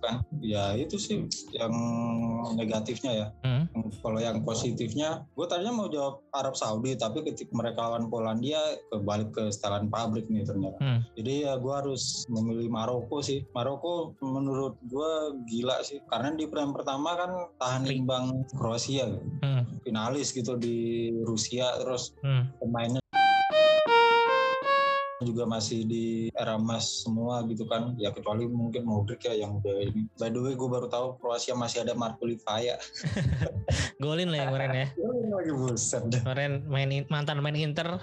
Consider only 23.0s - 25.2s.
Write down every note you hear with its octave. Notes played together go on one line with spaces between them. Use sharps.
G5
D#5
A#4
C5
C#5